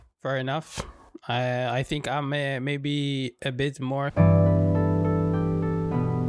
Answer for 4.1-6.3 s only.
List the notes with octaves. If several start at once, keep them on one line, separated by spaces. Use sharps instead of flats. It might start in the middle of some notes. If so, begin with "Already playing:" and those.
G2 E3 B3 D5
B4
A4
A4
G4
A4
B2 B3 B4